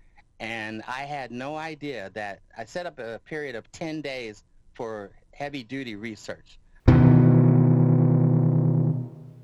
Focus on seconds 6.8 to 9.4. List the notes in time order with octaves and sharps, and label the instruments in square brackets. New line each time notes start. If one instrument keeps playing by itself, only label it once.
[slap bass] B2 D#3 E3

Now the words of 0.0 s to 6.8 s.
And I had no idea that I set up a period of 10 days for heavy duty research,